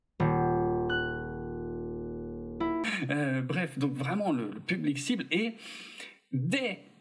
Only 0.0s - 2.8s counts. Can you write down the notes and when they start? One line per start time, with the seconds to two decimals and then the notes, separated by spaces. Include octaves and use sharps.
0.20 D#1
0.89 F#6
2.60 E4